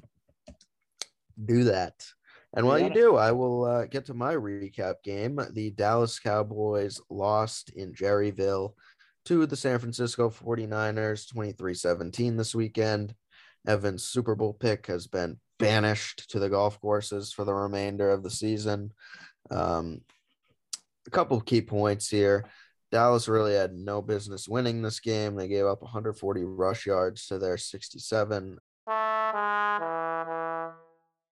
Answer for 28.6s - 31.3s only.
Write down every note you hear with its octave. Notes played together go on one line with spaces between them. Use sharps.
A3
G#3
E3
E3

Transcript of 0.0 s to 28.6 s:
Do that. And while you do, I will uh, get to my recap game. The Dallas Cowboys lost in Jerryville to the San Francisco 49ers 23 17 this weekend. Evan's Super Bowl pick has been banished to the golf courses for the remainder of the season. Um, a couple of key points here. Dallas really had no business winning this game. They gave up 140 rush yards to their 67.